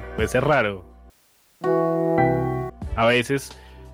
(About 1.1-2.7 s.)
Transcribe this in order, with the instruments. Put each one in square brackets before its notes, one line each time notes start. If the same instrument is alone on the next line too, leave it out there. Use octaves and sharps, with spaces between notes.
[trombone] E3 [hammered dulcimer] F#4
[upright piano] C2 G5 B6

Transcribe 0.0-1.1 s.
puede ser raro.